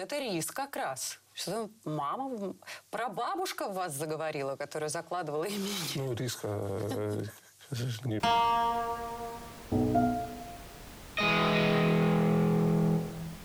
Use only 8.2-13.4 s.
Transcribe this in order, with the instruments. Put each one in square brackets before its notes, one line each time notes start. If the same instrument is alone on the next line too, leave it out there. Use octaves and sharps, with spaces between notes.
[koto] A#3
[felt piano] B1
F5
[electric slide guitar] E3 G#3 D#5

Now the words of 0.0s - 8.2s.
это риск как раз. Что мама, прабабушка в вас заговорила, которая закладывала имя. Ну, риска э, не